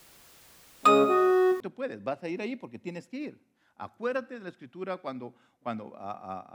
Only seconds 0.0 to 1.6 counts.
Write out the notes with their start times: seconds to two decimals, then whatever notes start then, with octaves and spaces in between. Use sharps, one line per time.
0.85 C#3 G#3 C#4 D#6
1.09 F#4